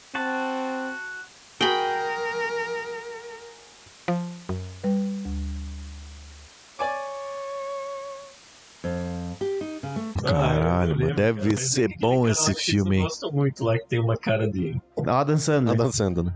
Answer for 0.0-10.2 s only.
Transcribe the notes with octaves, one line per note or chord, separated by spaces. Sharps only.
C4 F#4 A5
F#4 G#4 A#4 G5 B5
F3
F#2
G3 B4
D2
C#5 D5 G#5 D6
F2
G4
D#4
C#3
A3